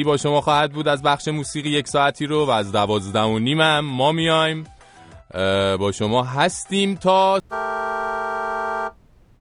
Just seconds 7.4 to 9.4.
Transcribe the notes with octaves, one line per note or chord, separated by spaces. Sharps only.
A3 G4 A#4